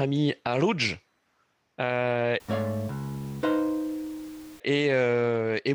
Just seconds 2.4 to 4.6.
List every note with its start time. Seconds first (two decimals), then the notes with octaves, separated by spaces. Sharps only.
2.48 G#2 A3 C#5 D5 F5
2.89 C#2
3.43 D#4 B4 C5 D#5 F5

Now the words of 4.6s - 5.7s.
et, euh, et